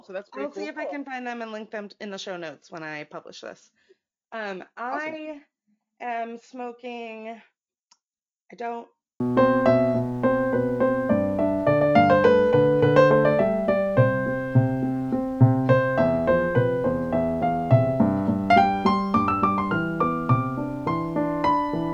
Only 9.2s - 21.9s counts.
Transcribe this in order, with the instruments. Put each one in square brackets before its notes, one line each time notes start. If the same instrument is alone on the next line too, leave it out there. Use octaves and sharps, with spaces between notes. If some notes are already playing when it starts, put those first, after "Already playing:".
Already playing: [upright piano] B2
C4 C5
B2 E5
B2
C4 C5
B2 B4
C4 C5
G2 D5
D4 E5
D3 D5
D5
G2 F5
C5
A3 B4
D3 B4
D3 B4
C5
A3 C5
D5
G3 E5
G3 D5
C3 C5
C4
C3
C4
C4
C3
C3 C5
E2 E5
F3 C5
C3 B4
E2 C5
E2 E5
E2 F5
C3 E5
G2
G2
F5
G3 G5
G3 C6
G2 D6
E6
G3 D6
C6
E3 F6
B3 D6
C3 D6
D4
E3 C6
D4
D4 B5
E3